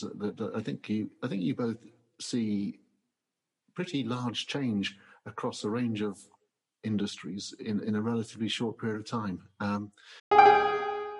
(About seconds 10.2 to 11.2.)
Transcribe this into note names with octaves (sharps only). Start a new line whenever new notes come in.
G#4
G5
G#4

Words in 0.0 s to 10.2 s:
That, that I think you I think you both see pretty large change across a range of industries in, in a relatively short period of time. Um,